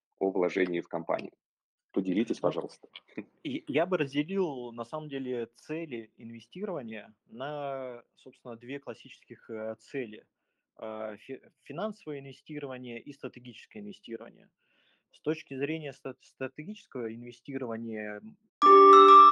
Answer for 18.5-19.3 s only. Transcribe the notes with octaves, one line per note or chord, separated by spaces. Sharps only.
D4 G4 D6
E6
D6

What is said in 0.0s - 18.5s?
о вложении в компанию? Поделитесь, ну, пожалуйста. Я бы разделил, на самом деле, цели инвестирования на, собственно, две классических э, цели. А, финансовое инвестирование и стратегическое инвестирование. С точки зрения стратегического инвестирования,